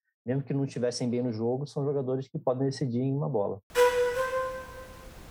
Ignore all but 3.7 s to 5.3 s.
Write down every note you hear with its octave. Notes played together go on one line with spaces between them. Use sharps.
B4
C5